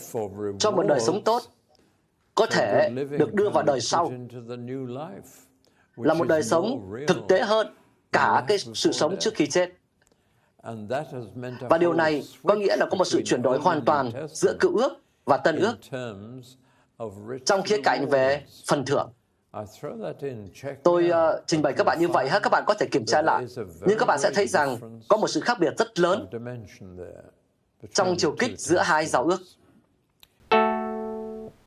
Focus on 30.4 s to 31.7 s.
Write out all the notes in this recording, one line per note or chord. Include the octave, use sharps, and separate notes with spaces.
A3 F#4 A4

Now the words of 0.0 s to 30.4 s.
cho một đời sống tốt có thể được đưa vào đời sau. là một đời sống thực tế hơn cả cái sự sống trước khi chết. Và điều này có nghĩa là có một sự chuyển đổi hoàn toàn giữa cựu ước và tân ước trong khía cạnh về phần thưởng. Tôi uh, trình bày các bạn như vậy, ha, các bạn có thể kiểm tra lại. Nhưng các bạn sẽ thấy rằng có một sự khác biệt rất lớn trong chiều kích giữa hai giáo ước.